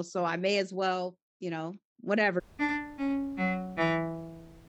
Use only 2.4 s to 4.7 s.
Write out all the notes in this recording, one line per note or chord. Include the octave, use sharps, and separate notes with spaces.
D4
C#4
F#3
E3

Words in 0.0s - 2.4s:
So I may as well, you know, whatever.